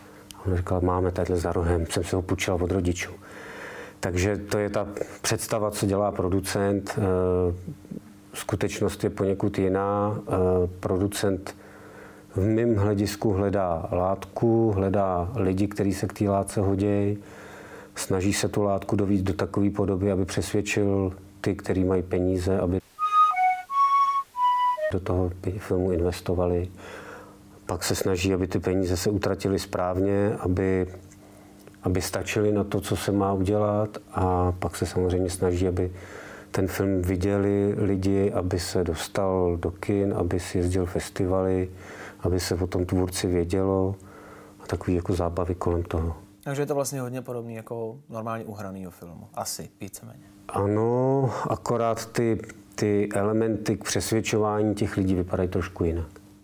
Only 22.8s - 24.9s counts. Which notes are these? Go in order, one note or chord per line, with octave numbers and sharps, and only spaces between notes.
D#6
F#5
C#6
B5
D#5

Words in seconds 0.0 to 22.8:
A on říkal, máme tady za rohem, jsem si ho půjčil od rodičů. Takže to je ta představa, co dělá producent. Eh, skutečnost je poněkud jiná. Eh, producent v mém hledisku hledá látku, hledá lidi, kteří se k té látce hodí, snaží se tu látku dovít do takové podoby, aby přesvědčil ty, kteří mají peníze, aby